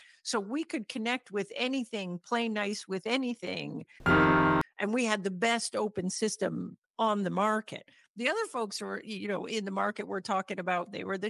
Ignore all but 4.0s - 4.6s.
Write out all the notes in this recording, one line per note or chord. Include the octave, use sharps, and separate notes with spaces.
F2 C3 D#3 F6